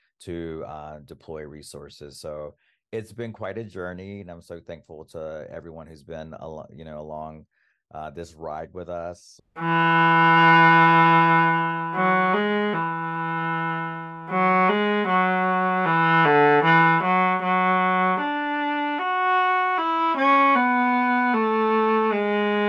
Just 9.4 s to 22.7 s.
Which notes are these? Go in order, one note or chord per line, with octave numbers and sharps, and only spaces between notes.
E3
F#3
G#3
E3
F#3
G#3
F#3
E3
D3
E3
F#3
F#3
D4
F#4
E4
C#4
B3
A3
G#3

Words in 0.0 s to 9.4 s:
to uh, deploy resources. So it's been quite a journey and i'm so thankful to everyone who's been you know along uh, this ride with us.